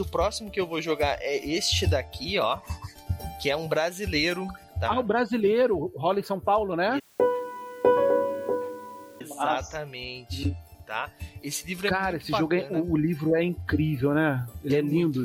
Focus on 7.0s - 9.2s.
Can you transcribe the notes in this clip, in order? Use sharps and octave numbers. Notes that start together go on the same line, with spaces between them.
B4
B4
C#5
B4
B4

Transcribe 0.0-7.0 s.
O próximo que eu vou jogar é este daqui, ó. Que é um brasileiro, tá? Ah, o brasileiro, rola em São Paulo, né?